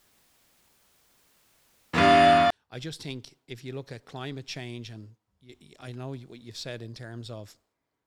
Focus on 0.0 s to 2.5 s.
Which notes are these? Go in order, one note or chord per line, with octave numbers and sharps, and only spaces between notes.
E2 G2 D5 F5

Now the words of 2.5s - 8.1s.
I just think if you look at climate change, and I know what you've said in terms of